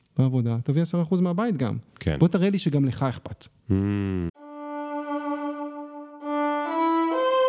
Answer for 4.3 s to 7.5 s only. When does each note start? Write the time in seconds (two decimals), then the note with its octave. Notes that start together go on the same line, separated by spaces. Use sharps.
4.41 D4
6.23 D4
6.69 E4
7.14 C5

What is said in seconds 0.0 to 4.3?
בעבודה, תביא עשרה אחוז מהבית גם. כן. בוא תראה לי שגם לך אכפת. Mm,